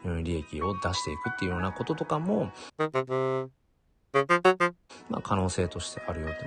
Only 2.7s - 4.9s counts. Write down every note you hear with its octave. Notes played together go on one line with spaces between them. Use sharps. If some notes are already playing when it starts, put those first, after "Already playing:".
D#3
C3
C3
C#3
F3
F#3
F3